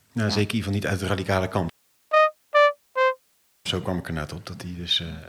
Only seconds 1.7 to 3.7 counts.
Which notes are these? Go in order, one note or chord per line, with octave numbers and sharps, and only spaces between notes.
D#5
D5
C5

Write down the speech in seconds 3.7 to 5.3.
Zo kwam ik er net op. Dat hij dus, uh,